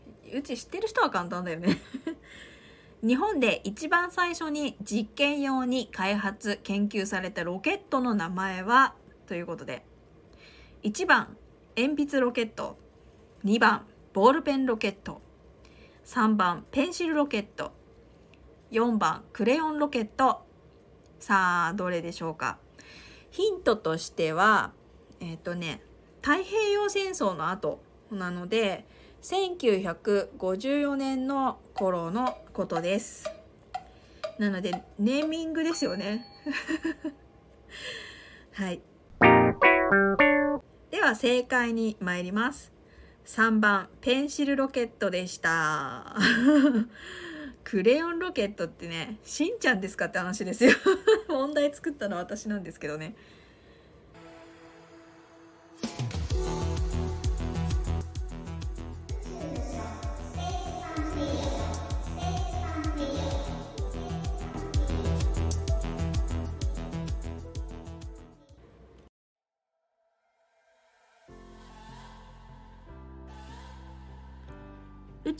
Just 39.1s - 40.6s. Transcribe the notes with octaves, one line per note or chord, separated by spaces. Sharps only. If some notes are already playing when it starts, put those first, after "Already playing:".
F2 A#2 D#4 F4 G4 A#5
E4 F#4 B4 C#5
G3
D4 C#5